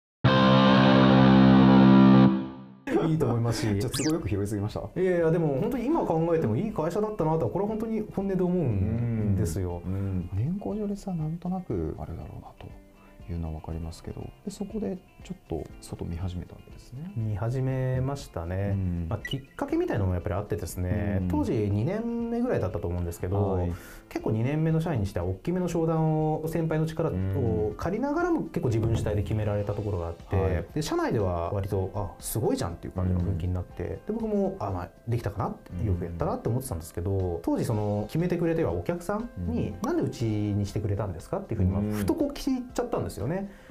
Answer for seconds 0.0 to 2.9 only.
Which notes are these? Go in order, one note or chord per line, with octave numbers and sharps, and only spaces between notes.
C2 C5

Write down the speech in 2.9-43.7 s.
いいと思いますし。じゃ都合よく拾いすぎました。いやいやでも本当に今考えてもいい会社だったなとはこれは本当に本音で思うんですよ。年功序列はなんとなくあれだろうなというのは分かりますけどでそこでちょっと外見始めたわけですね。見始めましたね、うん、まあ、きっかけみたいなのもやっぱりあってですね、うん、当時2年目ぐらいだったと思うんですけど、はい、結構2年目の社員にしては大きめの商談を先輩の力を借りながらも結構自分主体で決められたところがあって、はい、で社内では割とあすごいじゃんっていう感じの雰囲気になって、で僕もあ、まあ、できたかなってよくやったなって思ってたんですけど当時その決めてくれてはお客さんに、なんでうちにしてくれたんですかっていうふうに、まあ、ふとこう聞いちゃったんですよね。